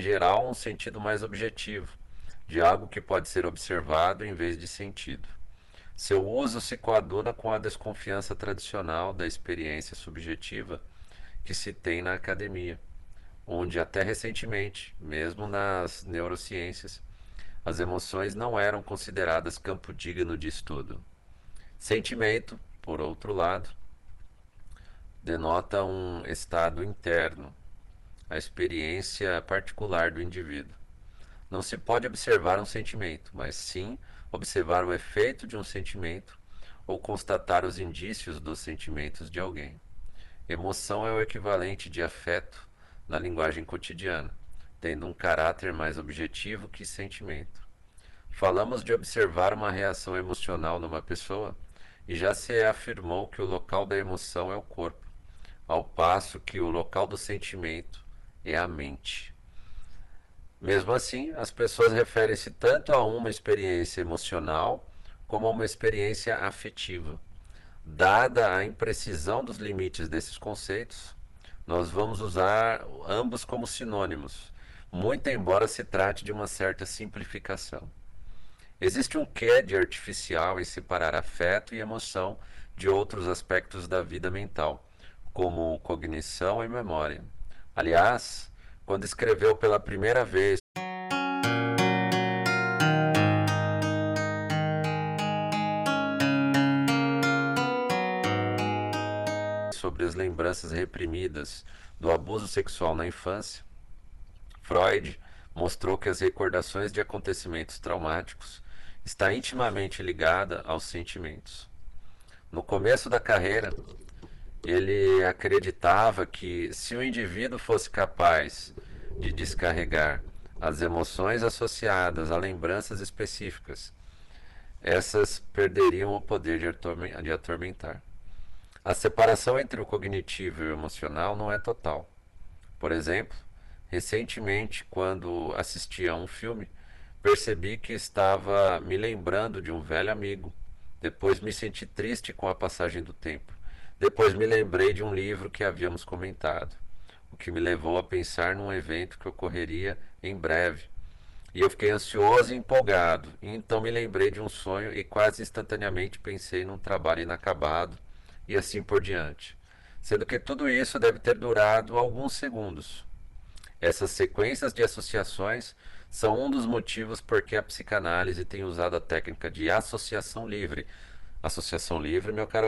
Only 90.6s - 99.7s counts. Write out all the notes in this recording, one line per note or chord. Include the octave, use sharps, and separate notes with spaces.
F#3
C#4
A#2
F#3
F#3
F4
D#3
G#2
D#4
D#4
D#4
D#3
G#3
G#3
G#3
C#4
C#3
C#3
A#3
F4
B3
F#3
G#2
G#3
D#4
D#4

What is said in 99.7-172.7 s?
sobre as lembranças reprimidas do abuso sexual na infância, Freud mostrou que as recordações de acontecimentos traumáticos está intimamente ligada aos sentimentos. No começo da carreira, ele acreditava que se o indivíduo fosse capaz de descarregar as emoções associadas a lembranças específicas, essas perderiam o poder de atormentar. A separação entre o cognitivo e o emocional não é total. Por exemplo, recentemente, quando assisti a um filme, percebi que estava me lembrando de um velho amigo. Depois me senti triste com a passagem do tempo. Depois me lembrei de um livro que havíamos comentado, o que me levou a pensar num evento que ocorreria em breve. E eu fiquei ansioso e empolgado, e então me lembrei de um sonho e quase instantaneamente pensei num trabalho inacabado e assim por diante. Sendo que tudo isso deve ter durado alguns segundos. Essas sequências de associações são um dos motivos por que a psicanálise tem usado a técnica de associação livre Associação Livre, meu caro